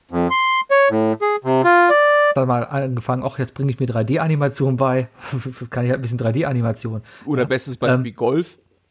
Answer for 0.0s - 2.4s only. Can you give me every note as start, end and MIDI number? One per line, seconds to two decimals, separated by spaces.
0.11 0.28 41
0.30 0.61 84
0.71 0.89 73
0.90 1.13 45
1.22 1.36 68
1.44 1.62 48
1.64 1.89 65
1.90 2.31 74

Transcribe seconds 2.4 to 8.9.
dann mal angefangen, ach, jetzt bringe ich mir 3D-Animation bei, kann ich halt ein bisschen 3D-Animation. Oder bestes Beispiel Golf.